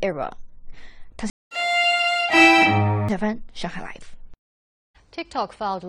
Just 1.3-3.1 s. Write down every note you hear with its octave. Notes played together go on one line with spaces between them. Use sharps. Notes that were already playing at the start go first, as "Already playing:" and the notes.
F5
E4 G5 E6
G#2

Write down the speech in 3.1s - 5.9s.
Xiaofan, Shanghai Live. TikTok filed a